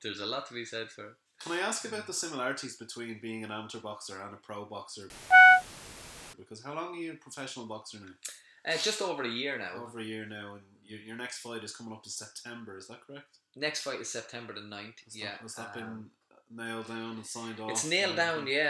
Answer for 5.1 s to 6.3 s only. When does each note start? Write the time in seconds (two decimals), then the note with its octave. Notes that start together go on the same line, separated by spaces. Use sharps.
5.32 F#5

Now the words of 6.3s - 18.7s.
Because how long are you a professional boxer now? uh, just over a year now Over a year now, and your, your next fight is coming up in September. Is that correct? next fight is September the 9th Has yeah that, has that um, been nailed down and signed off? It's nailed down, yeah.